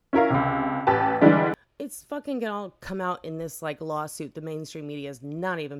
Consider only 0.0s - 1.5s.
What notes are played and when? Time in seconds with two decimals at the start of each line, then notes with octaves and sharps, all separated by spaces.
0.13 C#4 E4 A#4 F5
0.30 C#2 C3
0.87 A1 G4 B4 A5
1.21 D3 E3 G3 G#3 D4